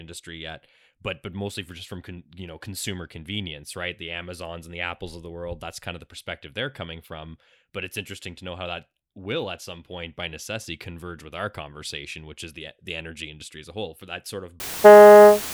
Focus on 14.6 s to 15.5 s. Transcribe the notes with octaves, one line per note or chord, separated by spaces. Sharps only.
G#3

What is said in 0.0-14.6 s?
industry yet, but but mostly for just from con, you know consumer convenience, right? The Amazons and the Apples of the world. That's kind of the perspective they're coming from. But it's interesting to know how that will at some point by necessity converge with our conversation which is the the energy industry as a whole for that sort of